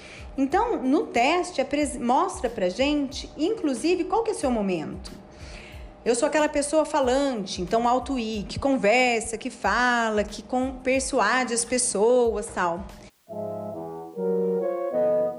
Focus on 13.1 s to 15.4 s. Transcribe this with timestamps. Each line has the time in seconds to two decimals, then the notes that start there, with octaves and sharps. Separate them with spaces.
13.30 G#2 F3 G#3 E5
13.73 E2
14.15 F#3 G3 A#4
14.60 F4 C5 C#5
14.92 F#1 E3 B3 A4 D#5